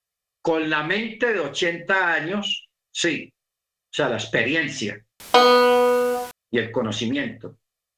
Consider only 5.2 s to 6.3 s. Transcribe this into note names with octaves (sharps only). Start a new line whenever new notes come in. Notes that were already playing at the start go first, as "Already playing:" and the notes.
B3